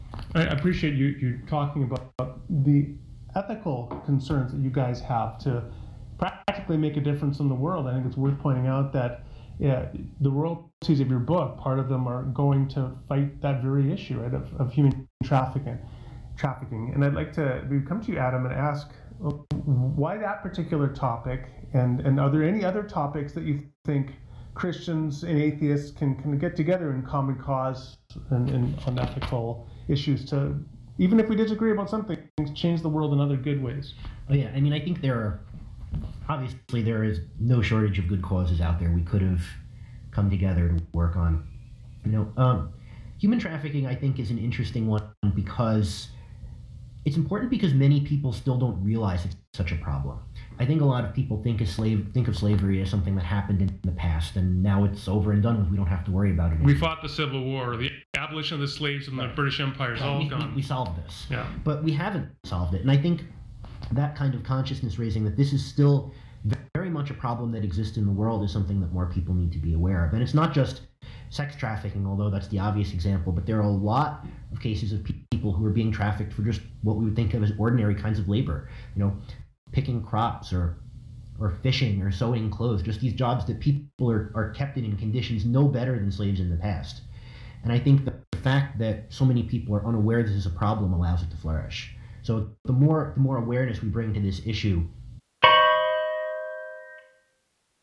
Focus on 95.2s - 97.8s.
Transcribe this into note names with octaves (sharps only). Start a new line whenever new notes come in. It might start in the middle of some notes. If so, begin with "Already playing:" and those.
C5 D#5 B5 C#6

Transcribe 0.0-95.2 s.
I appreciate you you talking about the ethical concerns that you guys have to practically make a difference in the world. I think it's worth pointing out that yeah, the royalties of your book, part of them are going to fight that very issue, right, of, of human trafficking. Trafficking, and I'd like to come to you, Adam, and ask uh, why that particular topic, and and are there any other topics that you think Christians and atheists can, can get together in common cause and, and on ethical issues to, even if we disagree about something, change the world in other good ways? Oh yeah, I mean, I think there are obviously there is no shortage of good causes out there we could have come together to work on. You know, um, human trafficking I think is an interesting one because it's important because many people still don't realize it's such a problem. I think a lot of people think of slave think of slavery as something that happened in the past and now it's over and done with. We don't have to worry about it. Anymore. We fought the Civil War, the abolition of the slaves and right. the British Empire is all we, gone. We, we solved this. Yeah. But we haven't solved it. And I think that kind of consciousness raising that this is still very much a problem that exists in the world is something that more people need to be aware of. And it's not just sex trafficking, although that's the obvious example, but there are a lot of cases of people who are being trafficked for just what we would think of as ordinary kinds of labor. You know, picking crops or or fishing or sewing clothes, just these jobs that people are, are kept in in conditions no better than slaves in the past. And I think the fact that so many people are unaware this is a problem allows it to flourish. So the more the more awareness we bring to this issue,